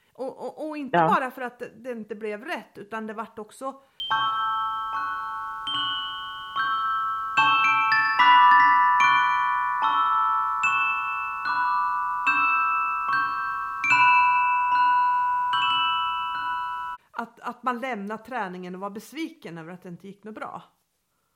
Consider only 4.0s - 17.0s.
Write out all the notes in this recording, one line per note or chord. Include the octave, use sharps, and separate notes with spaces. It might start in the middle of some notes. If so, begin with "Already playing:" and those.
Already playing: G7
A5 C#6 E6 G6
A5 C#6 F#6
G7
C#6 F#6 F#7
C#6 E6 G6
A5 C#6 E6 G6 E7
D7
A6
B5 D6 F#6 B6
A6
B6
C#6 F#6 D7
A5 C#6 E6
C#6 F#6 E7
B5 D6 F#6
C#6 E6 G6 E7
C#6 G6
D7
B5 F#6 E7
B5 F#6
C#6 E6 G6 F#7
E7
F#7
B5 F#6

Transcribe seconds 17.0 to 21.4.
att, att man lämnar träningen och var besviken över att det inte gick något bra?